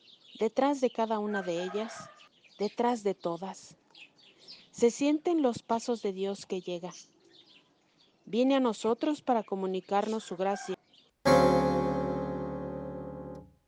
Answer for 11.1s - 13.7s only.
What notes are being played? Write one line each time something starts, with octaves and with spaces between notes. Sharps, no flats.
D2 C#3 F#3 C4 F5 C#6